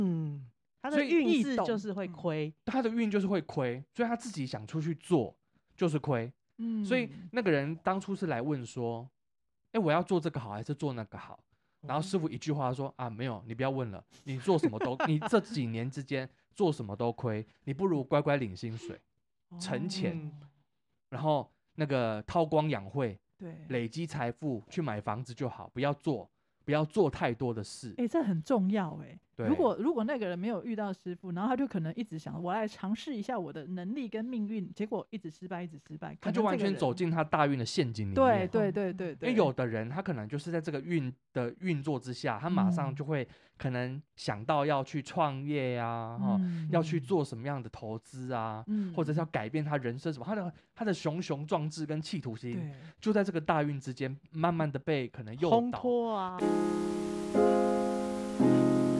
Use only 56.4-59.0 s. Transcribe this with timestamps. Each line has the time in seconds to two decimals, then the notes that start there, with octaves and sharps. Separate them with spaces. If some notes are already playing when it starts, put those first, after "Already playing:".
Already playing: F3 G#3 D#4 G#4
57.34 G#3 C4 F4 G#4
58.40 C3 F3 G#3 D#4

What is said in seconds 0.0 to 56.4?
嗯他的运势就是会亏，他的运就是会亏，所以他自己想出去做就是亏。嗯，所以那个人当初是来问说：“哎，我要做这个好还是做那个好？”然后师傅一句话说：“啊，没有，你不要问了，你做什么都， 你这几年之间做什么都亏，你不如乖乖领薪水，存钱，然后那个韬光养晦，对，累积财富去买房子就好，不要做。”不要做太多的事。哎、欸，这很重要哎、欸。对，如果如果那个人没有遇到师傅，然后他就可能一直想我来尝试一下我的能力跟命运，结果一直失败，一直失败，他就完全走进他大运的陷阱里面。对对对对对。因为有的人他可能就是在这个运的运作之下，他马上就会可能想到要去创业呀、啊，哈、嗯，要去做什么样的投资啊，嗯，或者是要改变他人生什么，他的他的雄雄壮志跟企图心，就在这个大运之间，慢慢的被可能诱导烘托